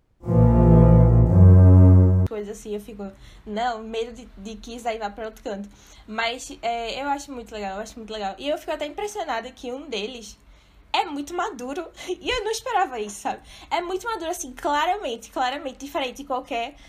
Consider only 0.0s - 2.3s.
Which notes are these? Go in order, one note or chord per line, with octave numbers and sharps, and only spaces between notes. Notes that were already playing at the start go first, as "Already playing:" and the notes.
A#1 E3 F3
F#2